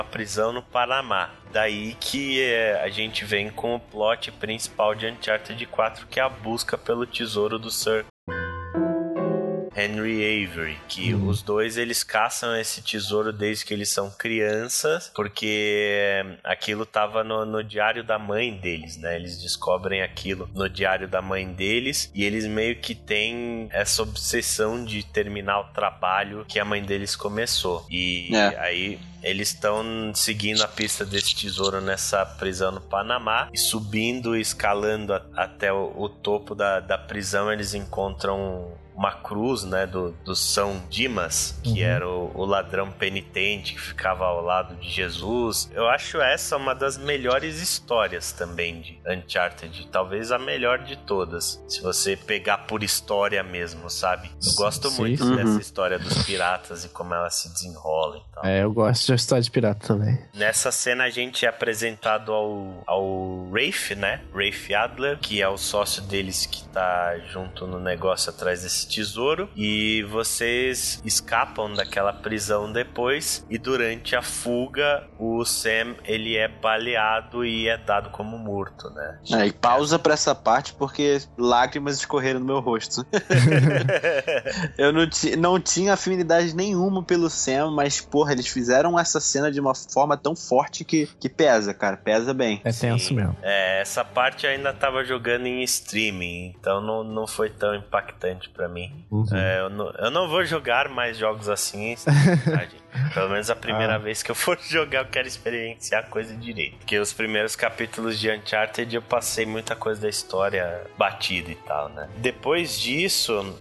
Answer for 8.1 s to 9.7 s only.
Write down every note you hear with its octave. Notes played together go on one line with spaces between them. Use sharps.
F2 B4 C6 F#6 G6 A6
F3 E4
E3 G#3 F#4 G4 C5 C#5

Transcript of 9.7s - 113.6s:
Henry Avery, que Uhum. os dois eles caçam esse tesouro desde que eles são crianças, porque é, aquilo tava no, no diário da mãe deles, né? Eles descobrem aquilo no diário da mãe deles e eles meio que têm essa obsessão de terminar o trabalho que a mãe deles começou. E É. aí eles estão seguindo a pista desse tesouro nessa prisão no Panamá e subindo escalando a- até o, o topo da, da prisão. Eles encontram uma cruz, né, do, do São Dimas, que Uhum. era o, o ladrão penitente que ficava ao lado de Jesus. Eu acho essa uma das melhores histórias também de Uncharted, talvez a melhor de todas, se você pegar por história mesmo, sabe? Eu gosto Sim. muito Uhum. dessa história dos piratas e como ela se desenrola e tal. É, eu gosto de história de pirata também. Nessa cena a gente é apresentado ao, ao Rafe, né? Rafe Adler, que é o sócio deles que tá junto no negócio atrás desse tesouro. E vocês escapam daquela prisão depois. E durante a fuga, o Sam ele é baleado e é dado como morto, né? É, e pausa pra essa parte porque lágrimas escorreram no meu rosto. Eu não, ti- não tinha afinidade nenhuma pelo Sam, mas, porra, eles fizeram essa cena de uma forma tão forte que, que pesa, cara. Pesa bem. É tenso Sim. mesmo. É, essa parte eu ainda tava jogando em streaming, então não, não foi tão impactante pra mim. Uhum. É, eu, não, eu não vou jogar mais jogos assim. Pelo menos a primeira Ah. vez que eu for jogar, eu quero experienciar a coisa direito. Porque os primeiros capítulos de Uncharted eu passei muita coisa da história batida e tal, né? Depois disso,